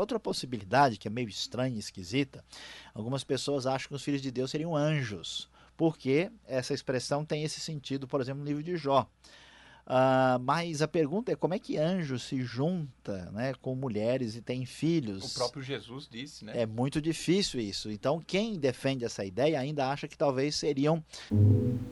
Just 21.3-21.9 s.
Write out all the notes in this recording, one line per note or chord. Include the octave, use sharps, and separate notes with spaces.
G#2
C3
B2